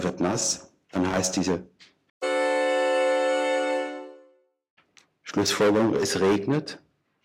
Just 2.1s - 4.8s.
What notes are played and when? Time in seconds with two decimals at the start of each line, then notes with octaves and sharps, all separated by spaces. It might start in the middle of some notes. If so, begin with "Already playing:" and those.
2.23 D4 F#4 A4 C5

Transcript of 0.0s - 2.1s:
wird nass, dann heißt diese